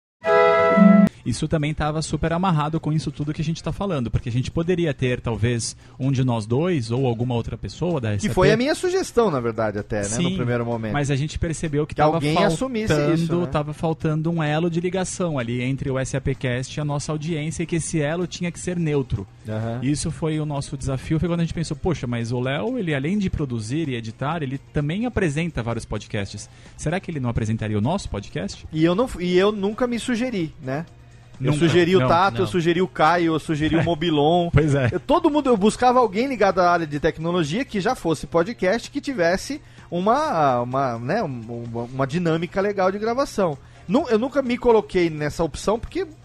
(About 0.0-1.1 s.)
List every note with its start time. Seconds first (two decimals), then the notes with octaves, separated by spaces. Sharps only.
0.25 G#4 B4 E5
0.73 F#3 G#3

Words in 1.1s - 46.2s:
isso também estava super amarrado com isso tudo que a gente está falando, porque a gente poderia ter talvez um de nós dois ou alguma outra pessoa da Que SAP. foi a minha sugestão, na verdade, até, né? Sim, No primeiro momento. Mas a gente percebeu que Que alguém assumisse faltando, isso, né? tava faltando um elo de ligação ali entre o SAPcast e a nossa audiência, e que esse elo tinha que ser neutro. Aham. Isso foi o nosso desafio, foi quando a gente pensou, poxa, mas o Léo, ele além de produzir e editar, ele também apresenta vários podcasts. Será que ele não apresentaria o nosso podcast? E eu, não, e eu nunca me sugeri, né? Eu Nunca, sugeri o não, Tato, eu não. sugeri o Caio, eu sugeri o Mobilon. Pois é. Eu- todo mundo, eu buscava alguém ligado à área de tecnologia que já fosse podcast, que tivesse uma, uma, né, um- uma, uma dinâmica legal de gravação. Nu- eu nunca me coloquei nessa opção porque